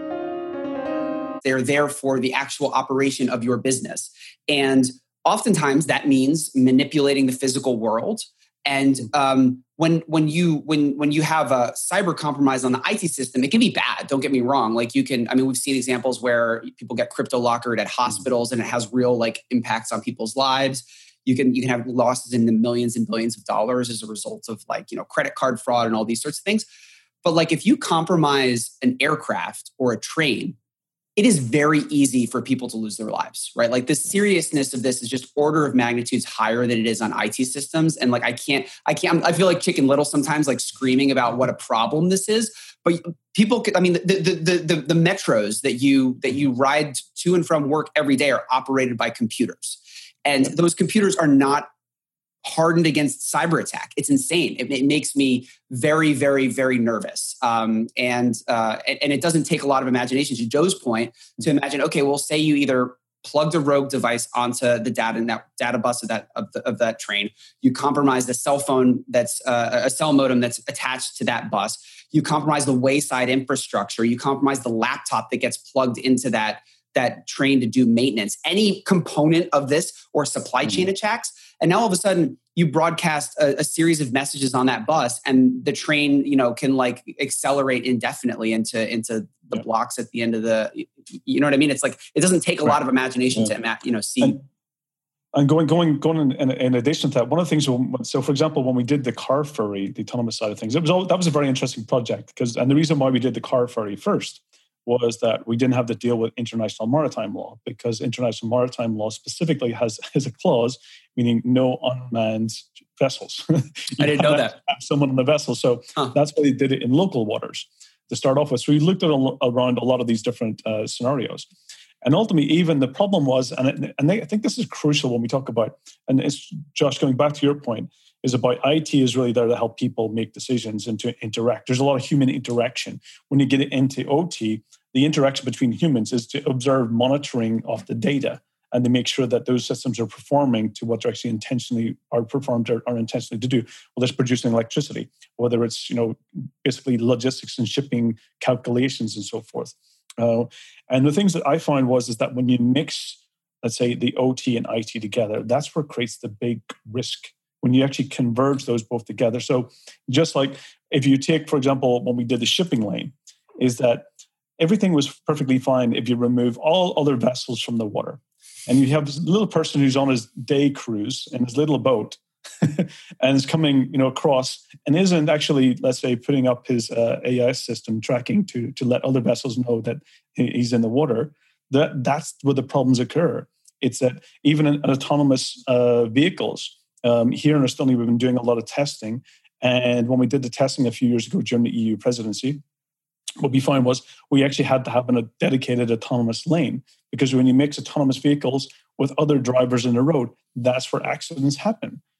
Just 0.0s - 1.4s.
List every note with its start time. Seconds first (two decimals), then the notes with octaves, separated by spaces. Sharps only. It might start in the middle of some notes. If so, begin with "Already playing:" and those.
Already playing: C#4 D#4
0.10 F4
0.53 C#4
0.64 C#4
0.75 C4
0.85 D#4